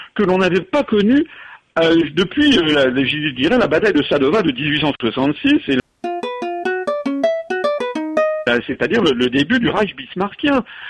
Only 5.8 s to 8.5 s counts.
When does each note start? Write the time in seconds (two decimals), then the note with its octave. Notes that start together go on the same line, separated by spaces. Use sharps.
6.04 F4
6.23 B4
6.42 F4
6.65 F#4
6.87 D5
7.06 C#4
7.23 E5
7.50 F#4
7.64 D5
7.80 B4
7.95 D#4
8.17 D#5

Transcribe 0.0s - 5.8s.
que l'on n'avait pas connue euh, depuis, euh, je dirais, la bataille de Sadova de 1866,